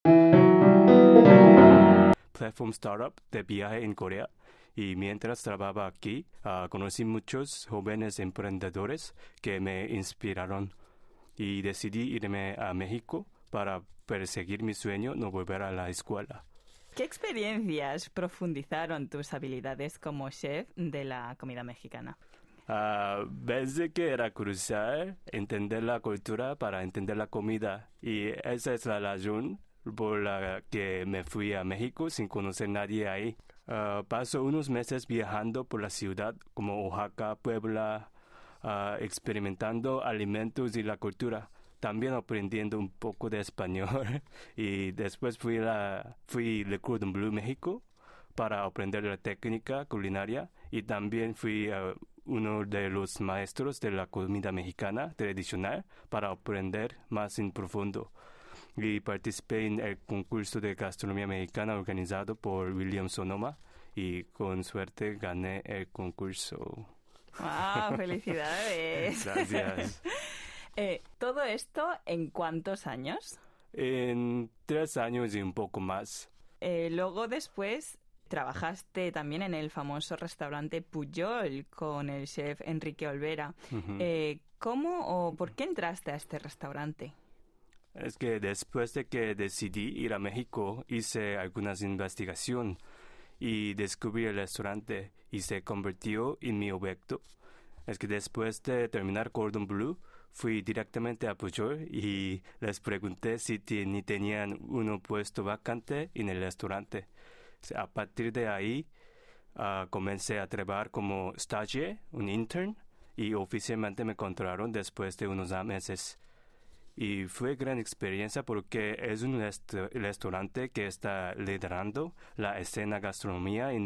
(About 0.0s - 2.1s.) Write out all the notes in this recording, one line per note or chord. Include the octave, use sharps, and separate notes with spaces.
E3
F#3
G3
B3
A#3
G3
F#3
E3
F#2
F#2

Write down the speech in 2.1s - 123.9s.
Platform Startup de viaje en Corea. Y mientras trabajaba aquí, uh, conocí muchos jóvenes emprendedores que me inspiraron y decidí irme a México para perseguir mi sueño, no volver a la escuela. ¿Qué experiencias profundizaron tus habilidades como chef de la comida mexicana? Uh, desde que era crucial entender la cultura para entender la comida y esa es la razón por la que me fui a México sin conocer a nadie ahí. Uh, paso unos meses viajando por la ciudad como Oaxaca, Puebla, Ah, experimentando alimentos y la cultura. También aprendiendo un poco de español. y después fui a fui Le Cordon Bleu, México, para aprender la técnica culinaria. Y también fui uno de los maestros de la comida mexicana tradicional para aprender más en profundo. Y participé en el concurso de gastronomía mexicana organizado por William Sonoma y con suerte gané el concurso. ¡Wow! ¡Felicidades! Gracias. eh, ¿Todo esto en cuántos años? En tres años y un poco más. Eh, luego después trabajaste también en el famoso restaurante Puyol con el chef Enrique Olvera. eh, ¿Cómo o por qué entraste a este restaurante? Es que después de que decidí ir a México hice algunas investigaciones y descubrí el restaurante y se convirtió en mi objeto. Es que después de terminar Cordon Bleu, fui directamente a Pujol y les pregunté si tenían un puesto vacante en el restaurante. A partir de ahí, uh, comencé a trabajar como stagiaire, un intern, y oficialmente me contrataron después de unos meses y fue gran experiencia porque es un restaurante que está liderando la escena gastronomía en